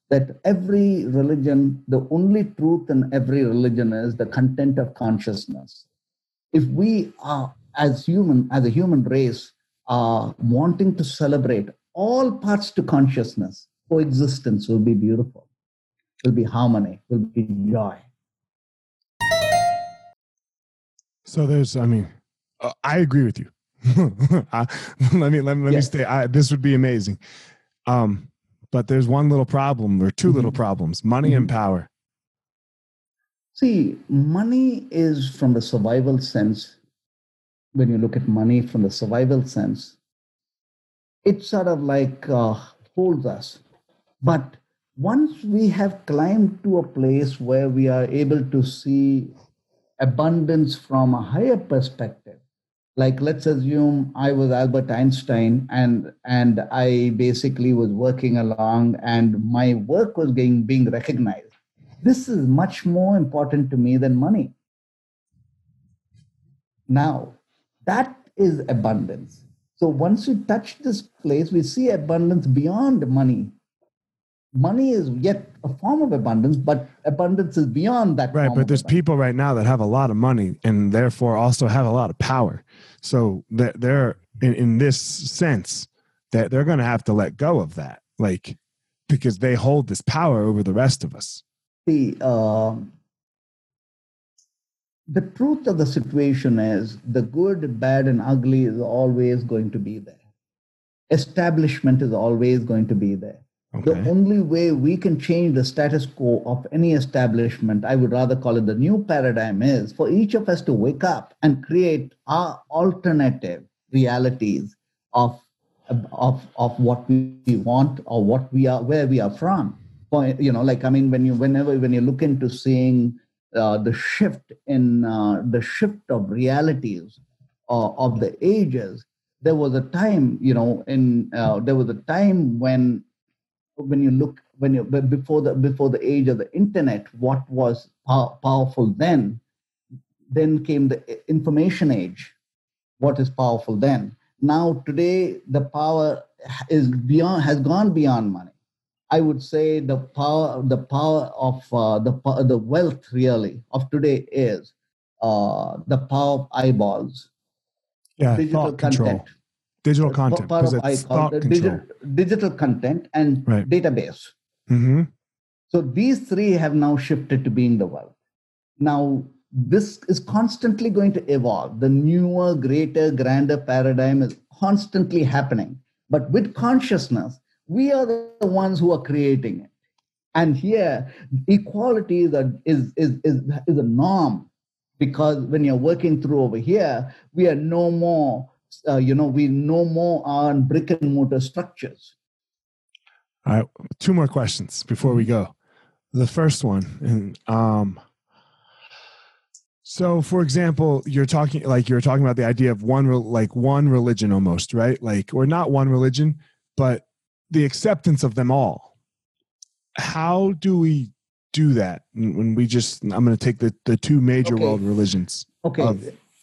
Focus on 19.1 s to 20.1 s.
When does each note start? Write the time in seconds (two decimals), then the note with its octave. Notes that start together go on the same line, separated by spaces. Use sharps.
19.21 A#5
19.31 E5
19.42 D#5
19.52 F5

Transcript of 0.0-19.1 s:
That every religion, the only truth in every religion is the content of consciousness. If we are, as human, as a human race, are wanting to celebrate all parts to consciousness, coexistence will be beautiful, will be harmony, will be joy.